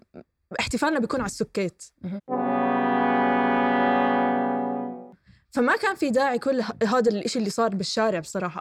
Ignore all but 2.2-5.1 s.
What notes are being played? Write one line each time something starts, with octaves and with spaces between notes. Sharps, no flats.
C#3 F#3 G3 B3